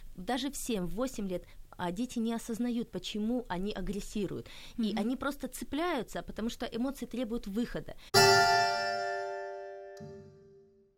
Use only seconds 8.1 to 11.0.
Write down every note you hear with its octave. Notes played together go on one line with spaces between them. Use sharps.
G4 D5 F5 A5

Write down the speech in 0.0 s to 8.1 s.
даже в 7-8 лет а дети не осознают, почему они агрессируют. И mm-hmm. они просто цепляются, потому что эмоции требуют выхода.